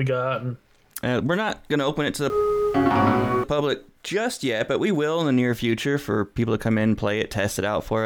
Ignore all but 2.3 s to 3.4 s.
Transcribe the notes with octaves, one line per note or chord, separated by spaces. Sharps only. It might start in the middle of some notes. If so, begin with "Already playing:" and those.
Already playing: G#4
C#3 F#4
B2
G#2
A2
B2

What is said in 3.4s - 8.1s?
public just yet, but we will in the near future for people to come in, play it, test it out for